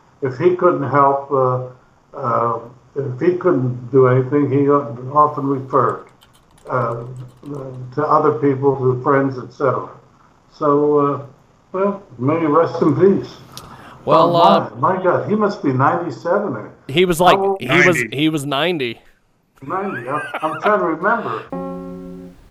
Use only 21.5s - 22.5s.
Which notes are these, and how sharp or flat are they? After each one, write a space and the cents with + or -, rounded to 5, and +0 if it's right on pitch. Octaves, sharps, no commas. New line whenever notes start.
F3 +35 C#4 -45 F#4 +25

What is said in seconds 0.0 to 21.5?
if he couldn't help, uh, uh, if he couldn't do anything, he often referred uh, to other people, to friends, etc. So, uh, well, may he rest in peace. Well, Oh, uh, my, my God, he must be 97 or He was like How old- he was 90. he was ninety. 90. I'm, I'm trying to remember.